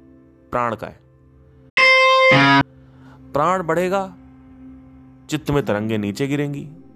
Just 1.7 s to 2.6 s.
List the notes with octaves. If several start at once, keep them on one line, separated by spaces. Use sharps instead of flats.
C5
C#3